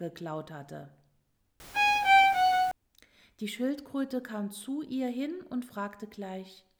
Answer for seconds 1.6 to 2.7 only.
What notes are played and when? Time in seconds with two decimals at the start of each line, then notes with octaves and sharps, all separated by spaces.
1.76 G#5
2.05 G5
2.34 F#5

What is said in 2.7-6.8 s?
Die Schildkröte kam zu ihr hin und fragte gleich